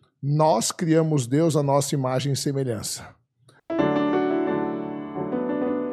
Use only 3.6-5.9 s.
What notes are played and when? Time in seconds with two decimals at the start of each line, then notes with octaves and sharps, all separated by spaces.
3.70 E4
3.78 D3 F#3 A3 D4
3.96 D4
4.13 F#4
4.30 E4
4.47 D3 F#3 A3 D4
5.15 D3 F#3 A3
5.32 B3
5.49 D4
5.61 B3
5.66 D4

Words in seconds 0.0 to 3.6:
Nós criamos Deus à nossa imagem e semelhança.